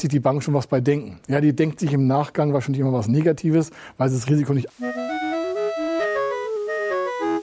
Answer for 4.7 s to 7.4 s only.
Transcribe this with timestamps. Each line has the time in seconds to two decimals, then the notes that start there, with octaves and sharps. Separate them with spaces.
4.79 B3 D#5
4.94 B3 E5
5.09 D#4 F#5
5.20 D#4
5.32 E4 E5
5.44 F#4
5.55 G#4 E5
5.77 D#4
5.88 E4
6.00 G#4 D#5
6.15 C#5
6.30 B4
6.45 A4
6.56 G#4
6.68 A4 D#5
6.79 G#4
6.91 F#4 C#5
7.06 B4
7.20 E4 G#4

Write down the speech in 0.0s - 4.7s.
sich die Bank schon was bei denken. Ja, die denkt sich im Nachgang wahrscheinlich immer was Negatives, weil sie das Risiko nicht